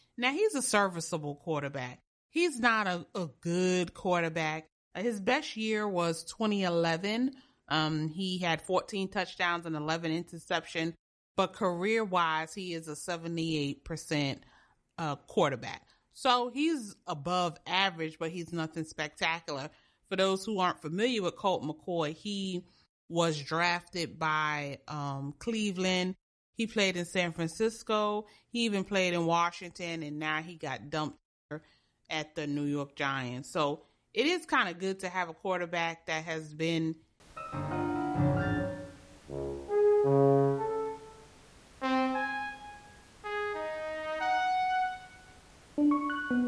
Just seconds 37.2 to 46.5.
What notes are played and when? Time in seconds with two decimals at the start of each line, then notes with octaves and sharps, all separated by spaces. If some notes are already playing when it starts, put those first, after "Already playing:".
37.36 D#5 E6
37.52 G1 G2 A#3 D#4
37.71 D#4 F4 D#5 F#5
37.95 E4
38.14 A1 F2 G#2 C#3 F#3 D4
38.37 F6 G6 A6
39.29 C#2
39.69 G#4
40.04 C#3
40.59 A4
41.82 C4
42.15 G#5
43.24 G#4
43.55 D#4
44.21 F#5
45.78 D4
45.91 C#6
46.10 F#6
46.31 B3